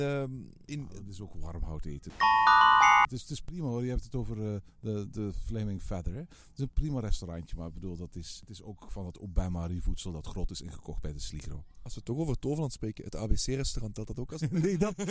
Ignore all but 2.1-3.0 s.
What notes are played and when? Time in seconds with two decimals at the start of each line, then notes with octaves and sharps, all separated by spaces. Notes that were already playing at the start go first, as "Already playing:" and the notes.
2.20 A5 B5 C#6 A#6
2.47 A5 B5 D6 D#6 F#6
2.61 C6
2.81 G#5 D#6 C7 C#7 F7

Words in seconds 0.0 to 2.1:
ehm, in Ah, het is ook warm hout eten.